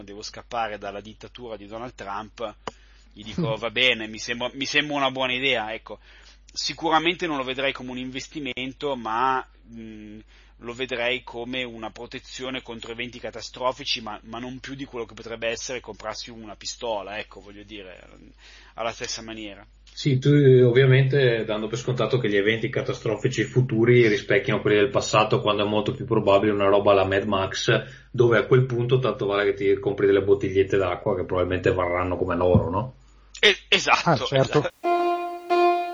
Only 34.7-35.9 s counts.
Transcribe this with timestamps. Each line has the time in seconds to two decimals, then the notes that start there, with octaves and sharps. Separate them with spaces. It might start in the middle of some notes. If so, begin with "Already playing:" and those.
34.84 F4
35.50 F4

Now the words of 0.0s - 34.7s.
devo scappare dalla dittatura di Donald Trump, gli dico va bene, mi sembra, mi sembra una buona idea, ecco. Sicuramente non lo vedrei come un investimento, ma mh, lo vedrei come una protezione contro eventi catastrofici, ma, ma, non più di quello che potrebbe essere comprarsi una pistola, ecco, voglio dire, alla stessa maniera. Sì, tu ovviamente dando per scontato che gli eventi catastrofici futuri rispecchiano quelli del passato quando è molto più probabile una roba alla Mad Max dove a quel punto tanto vale che ti compri delle bottigliette d'acqua che probabilmente varranno come l'oro, no? esatto, ah, certo.